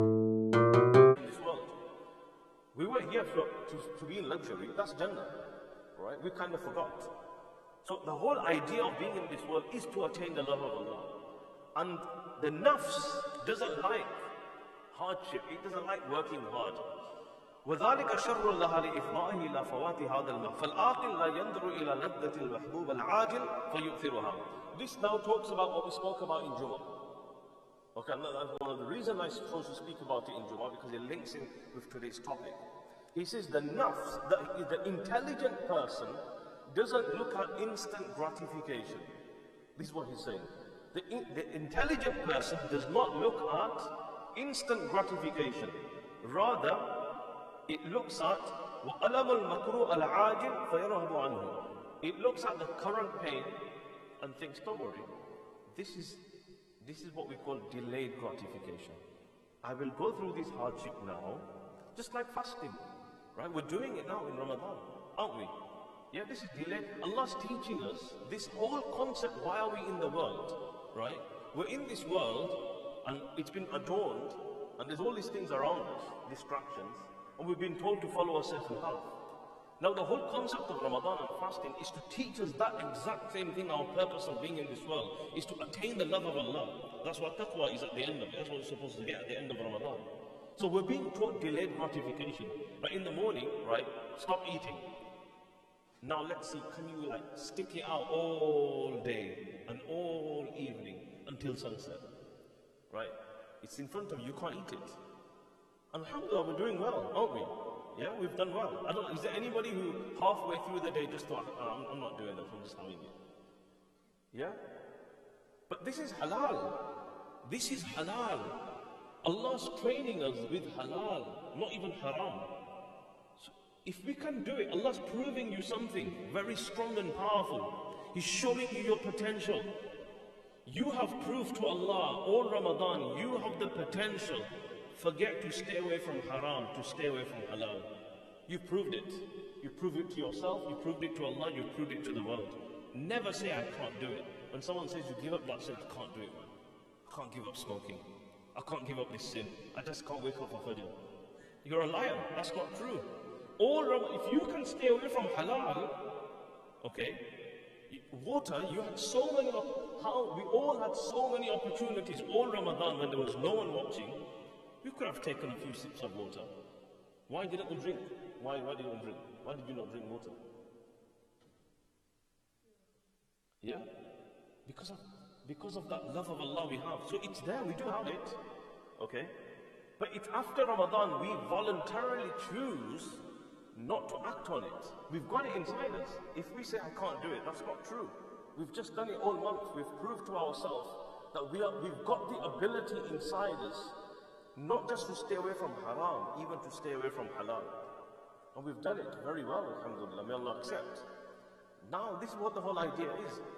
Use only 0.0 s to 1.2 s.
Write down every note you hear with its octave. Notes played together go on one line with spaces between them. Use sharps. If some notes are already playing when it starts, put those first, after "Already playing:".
Already playing: A2
A#2
B2
C3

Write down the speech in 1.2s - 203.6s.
in this world. We were here for, to, to be in luxury, that's Jannah. Right? We kind of forgot. So the whole idea of being in this world is to attain the love of Allah. And the nafs doesn't like hardship, it doesn't like working hard. وذلك شر لها لإفضائه إلى فوات هذا الماء فالعاقل لا ينظر إلى لذة المحبوب العاجل فيؤثرها This now talks about what we spoke about in Jummah. Okay, well, the reason I chose to speak about it in Jummah because it links in with today's topic. He says the nafs, the, the intelligent person doesn't look at instant gratification. This is what he's saying. The, the intelligent person does not look at instant gratification. Rather, it looks at It looks at the current pain and thinks, don't worry, this is, this is what we call delayed gratification. I will go through this hardship now, just like fasting. Right? We're doing it now in Ramadan, aren't we? Yeah, this is delayed. Allah's teaching us this whole concept. Why are we in the world? Right? We're in this world and it's been adorned and there's all these things around us, distractions, and we've been told to follow a certain path. Now, the whole concept of Ramadan and fasting is to teach us that exact same thing. Our purpose of being in this world is to attain the love of Allah. That's what taqwa is at the end of. That's what we're supposed to get at the end of Ramadan. So we're being taught delayed gratification. But in the morning, right, stop eating. Now let's see, can you like stick it out all day and all evening until sunset? Right? It's in front of you, you can't eat it. Alhamdulillah, we're doing well, aren't we? Yeah, we've done well. I don't. Is there anybody who halfway through the day just thought, oh, I'm, I'm not doing that, I'm just having it? Yeah? But this is halal. This is halal. Allah's training us with halal, not even haram. So if we can do it, Allah's proving you something very strong and powerful. He's showing you your potential. You have proved to Allah all Ramadan, you have the potential. Forget to stay away from haram, to stay away from halal. You've proved it. You proved it to yourself, you proved it to Allah, you proved it to the world. Never say, I can't do it. When someone says you give up that sin, I can't do it, man. I can't give up smoking. I can't give up this sin. I just can't wake up for Fajr. You're a liar. That's not true. All Ramadan, if you can stay away from halal, okay, water, you had so many, how we all had so many opportunities all Ramadan when there was no one watching. We could have taken a few sips of water. Why didn't you drink? Why, why didn't we drink? Why did you not drink water? Yeah? Because of because of that love of Allah we have. So it's there, we do have it. Okay? But it's after Ramadan we voluntarily choose not to act on it. We've got it inside us. If we say, I can't do it, that's not true. We've just done it all month. We've proved to ourselves that we are, we've got the ability inside us not just to stay away from haram, even to stay away from halal. And we've done it very well, alhamdulillah. May Allah accept. Now, this is what the whole idea is.